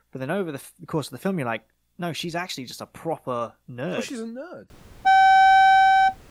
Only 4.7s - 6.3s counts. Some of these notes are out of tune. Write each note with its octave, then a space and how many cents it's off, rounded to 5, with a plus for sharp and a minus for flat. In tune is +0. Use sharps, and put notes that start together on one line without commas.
G5 -35